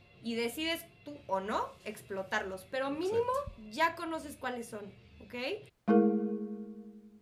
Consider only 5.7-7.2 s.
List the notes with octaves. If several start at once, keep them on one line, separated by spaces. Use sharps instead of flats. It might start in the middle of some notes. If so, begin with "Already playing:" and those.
G#3 A3 E4 G#4 A#4